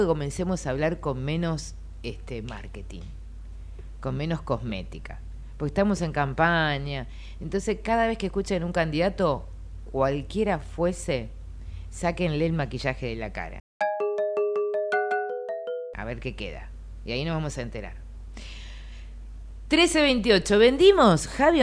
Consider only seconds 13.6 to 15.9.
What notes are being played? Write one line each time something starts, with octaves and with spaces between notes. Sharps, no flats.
D#5 G#5 G#6
G#4
D#5
G#4
G#4
D#5
G#4 F#5 F#6
G#4 F#5 F#6
B4
E5
B4